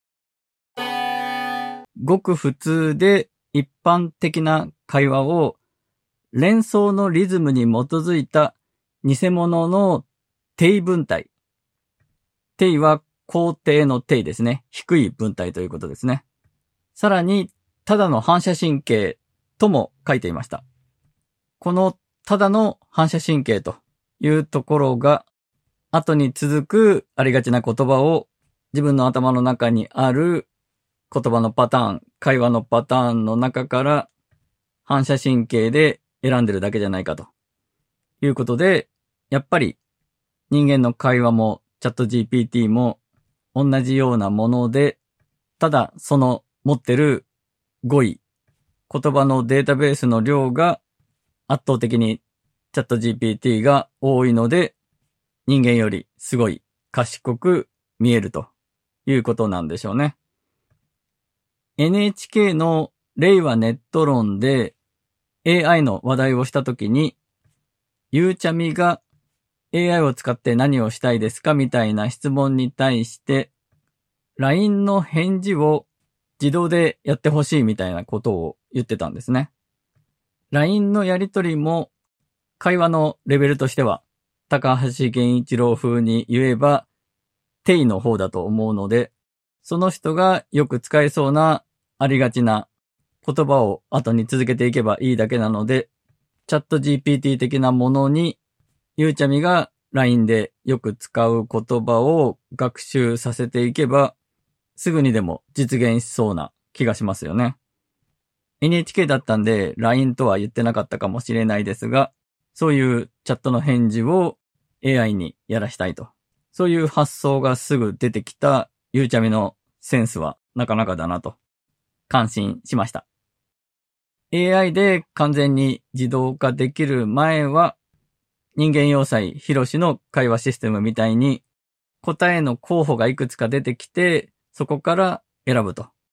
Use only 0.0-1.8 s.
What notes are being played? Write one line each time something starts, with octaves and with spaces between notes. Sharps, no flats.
C#3 B3 G5 A5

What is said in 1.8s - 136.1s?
ごく普通で一般的な会話を連想のリズムに基づいた偽物の定文体。定は高低の定ですね。低い文体ということですね。さらに、ただの反射神経とも書いていました。このただの反射神経というところが、後に続くありがちな言葉を自分の頭の中にある言葉のパターン、会話のパターンの中から反射神経で選んでるだけじゃないかということで、やっぱり 人間の会話もチャット GPT も 同じようなもので、ただその持ってる語彙、言葉のデータベースの量が圧倒的に チャット GPT が多いので、人間よりすごい賢く見えるということなんでしょうね。NHK の令和ネット論で AI の話題をしたときに、ゆうちゃみが AI を使って何をしたいですかみたいな質問に対して、LINE の返事を 自動でやってほしいみたいなことを言ってたんですね。LINE のやりとりも 会話のレベルとしては高橋健一郎風に言えば定位の方だと思うので、その人がよく使えそうなありがちな言葉を後に続けていけばいいだけなので、チャット GPT 的なものに ゆうちゃみが LINE でよく使う言葉を学習させていけば、すぐにでも実現しそうな気がしますよね。NHK だったんで LINE とは言ってなかったかもしれないですが、そういうチャットの返事を AI にやらしたいと。そういう発想がすぐ出てきたゆうちゃみのセンスはなかなかだなと感心しました。AI で完全に自動化できる前は 人間要塞ヒロシの会話システムみたいに答えの候補がいくつか出てきて、そこから選ぶと